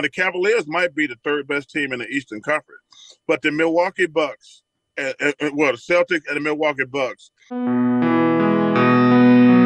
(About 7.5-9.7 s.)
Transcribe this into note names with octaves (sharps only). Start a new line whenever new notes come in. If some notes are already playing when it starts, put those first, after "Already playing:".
Already playing: B3
B2
E3
G#3
B2
B3
F#3